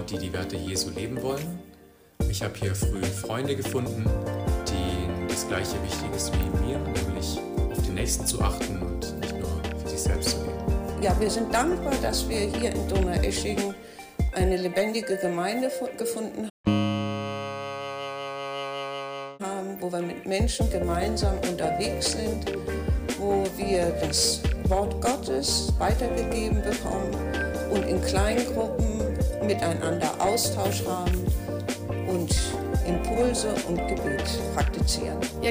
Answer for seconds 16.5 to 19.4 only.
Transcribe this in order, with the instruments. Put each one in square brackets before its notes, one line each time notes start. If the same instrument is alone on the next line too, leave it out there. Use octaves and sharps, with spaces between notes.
[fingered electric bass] G#2 [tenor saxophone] C#3